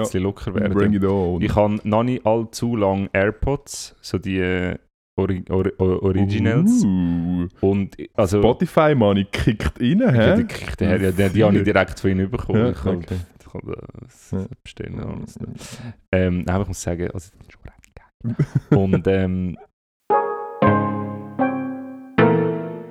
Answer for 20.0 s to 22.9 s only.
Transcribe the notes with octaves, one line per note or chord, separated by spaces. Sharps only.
G#4 A#4 C#5
G#2 C#3 G#3 D4 C5
C4 C#5 G5
A#2 E3 A3 B3 A#4